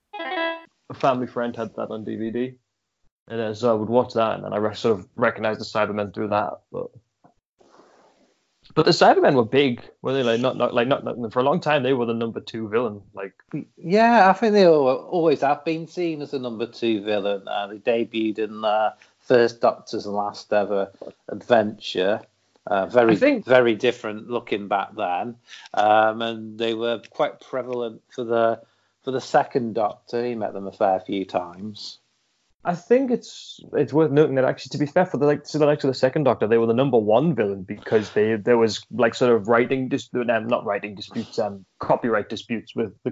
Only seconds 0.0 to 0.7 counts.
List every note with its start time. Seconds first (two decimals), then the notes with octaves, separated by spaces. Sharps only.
0.13 G#4
0.19 E4
0.25 C4
0.31 F#4
0.37 E4